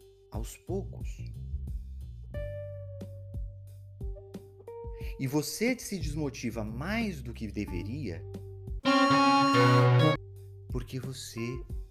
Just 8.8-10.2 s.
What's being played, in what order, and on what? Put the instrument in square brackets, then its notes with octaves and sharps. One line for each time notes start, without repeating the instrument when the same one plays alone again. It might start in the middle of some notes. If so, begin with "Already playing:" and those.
[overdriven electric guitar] C4 [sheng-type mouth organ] C#4 F6
[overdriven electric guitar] C#3 G#5
[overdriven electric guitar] B2 [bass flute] B4
[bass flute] D#3 [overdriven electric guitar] C#5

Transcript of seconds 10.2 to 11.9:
porque você